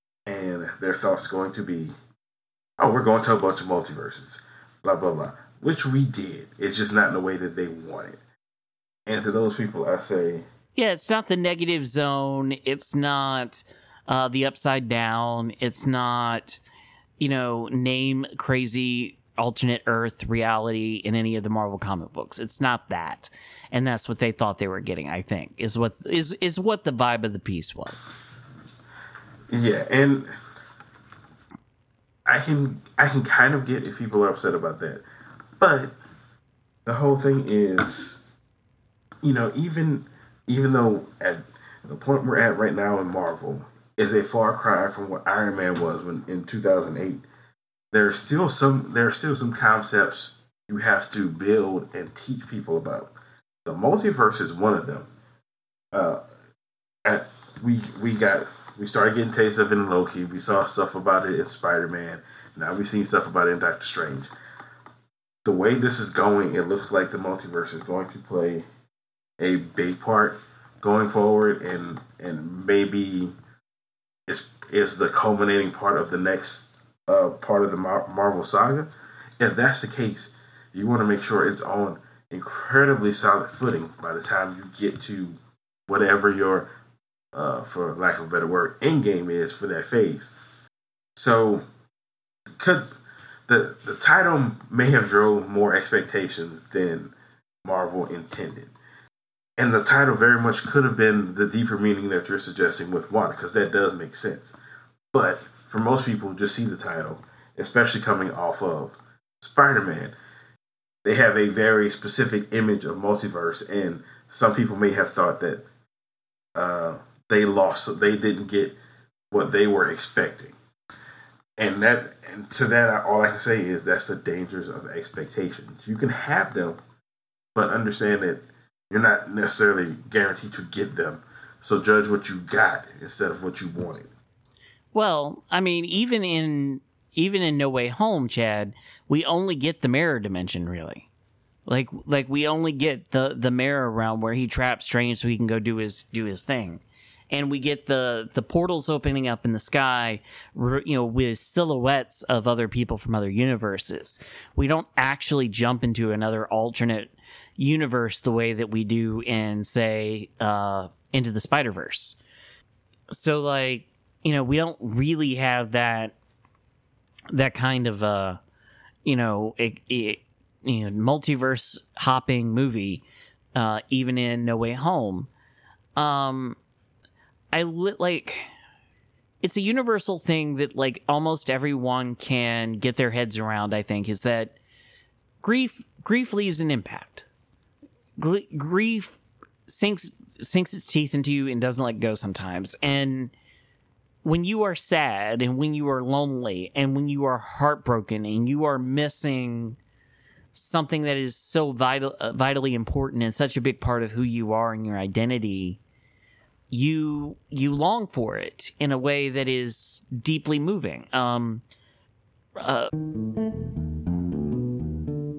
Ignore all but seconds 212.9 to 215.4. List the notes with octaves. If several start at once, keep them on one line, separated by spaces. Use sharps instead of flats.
D#3
A2
A3
E1
D#2
F2
D2
B2
D#2
D3